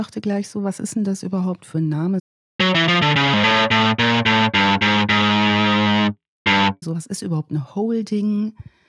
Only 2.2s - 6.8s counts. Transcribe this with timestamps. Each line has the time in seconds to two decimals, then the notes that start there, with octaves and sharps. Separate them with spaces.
2.60 F#3
2.75 E3
2.88 F3
3.02 D3
3.16 C#3
3.33 G#2
3.43 A2
3.71 A2
3.99 A#2
4.26 A2
4.54 G2
4.82 G#2
5.09 G#2
6.47 G2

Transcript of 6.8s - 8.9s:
So, was ist überhaupt eine Holding?